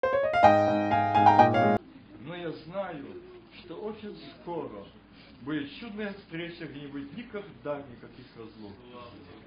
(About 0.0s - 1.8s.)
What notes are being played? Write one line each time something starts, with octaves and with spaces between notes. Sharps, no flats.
C5
C#5
D#5
F5
G#2 D#5 G5
G#2
G#2 F5 G#5
G#2 F5 G#5
G5 A#5
A#2 D#5 G5
C#5 F5
G#3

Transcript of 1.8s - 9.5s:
Но я знаю, что очень скоро будет чудная встреча, где не будет никогда никаких разлук.